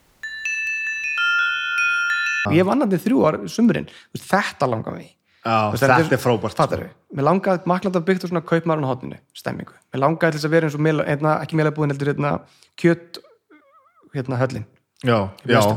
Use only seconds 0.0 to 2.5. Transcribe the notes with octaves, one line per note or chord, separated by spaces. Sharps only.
A6
E7
E7
A6
D#7
F6
F#6
D#7
A6
E7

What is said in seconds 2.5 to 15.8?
og ég vann hann þrjú ár sumurinn, þetta langar mig. Já, þetta er frábært? Mér langaði, maklandar byggt á svona kaupmarun á hotninu, stemmingu. Mér langaði þess að vera eins og meila, hérna, ekki meila búin heldur hérna, kjöt hérna höllin. Já, já,